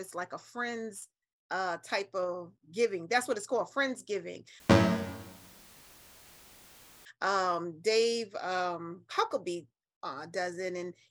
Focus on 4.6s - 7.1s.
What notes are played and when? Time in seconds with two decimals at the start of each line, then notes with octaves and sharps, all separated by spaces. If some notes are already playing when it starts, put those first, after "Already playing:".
4.69 F#2 A2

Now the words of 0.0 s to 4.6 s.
It's like a friends uh type of giving. That's what it's called, friends giving.